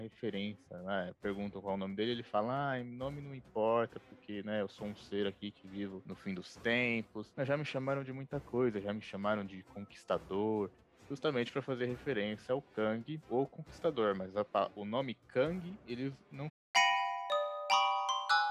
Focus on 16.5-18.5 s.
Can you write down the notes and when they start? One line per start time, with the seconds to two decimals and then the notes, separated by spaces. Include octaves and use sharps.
16.75 F5 G5 B5 A#6 C#7 D#7
17.30 D5 D#6
17.70 G5 A#5 B5 C#6 D#6
18.09 C6
18.29 G#5 D6 E6 F#6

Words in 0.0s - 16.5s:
referência, né? Perguntam qual é o nome dele, ele fala, ah, nome não importa, porque, né, eu sou um ser aqui que vivo no fim dos tempos. Mas já me chamaram de muita coisa, já me chamaram de conquistador, justamente para fazer referência ao Kang ou Conquistador, mas a, o nome Kang eles não